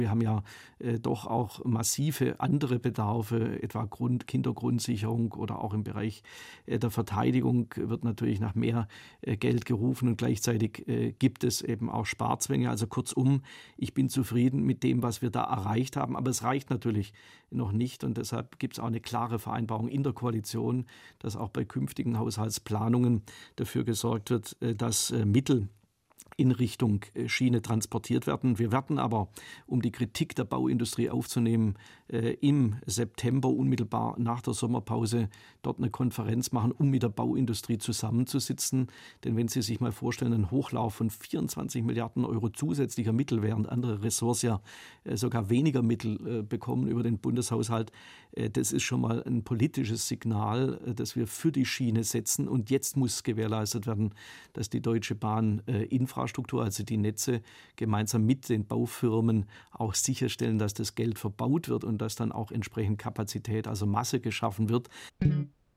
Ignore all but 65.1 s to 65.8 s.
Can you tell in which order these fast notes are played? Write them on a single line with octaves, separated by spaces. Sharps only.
F#3 C#3 F3 D4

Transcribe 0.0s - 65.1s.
Wir haben ja äh, doch auch massive andere Bedarfe, etwa Grund, Kindergrundsicherung oder auch im Bereich äh, der Verteidigung wird natürlich nach mehr äh, Geld gerufen und gleichzeitig äh, gibt es eben auch Sparzwänge. Also kurzum, ich bin zufrieden mit dem, was wir da erreicht haben, aber es reicht natürlich noch nicht und deshalb gibt es auch eine klare Vereinbarung in der Koalition, dass auch bei künftigen Haushaltsplanungen dafür gesorgt wird, äh, dass Mittel in Richtung äh, Schiene transportiert werden. Wir werden aber, um die Kritik der Bauindustrie aufzunehmen, äh, im September unmittelbar nach der Sommerpause dort eine Konferenz machen, um mit der Bauindustrie zusammenzusitzen. Denn wenn Sie sich mal vorstellen, ein Hochlauf von 24 Milliarden Euro zusätzlicher Mittel, während andere Ressorts ja äh, sogar weniger Mittel bekommen über den Bundeshaushalt, das ist schon mal ein politisches Signal, dass wir für die Schiene setzen. Und jetzt muss gewährleistet werden, dass die Deutsche Bahn Infrastruktur Infrastruktur, also die Netze, gemeinsam mit den Baufirmen auch sicherstellen, dass das Geld verbaut wird und dass dann auch entsprechend Kapazität, also Masse geschaffen wird.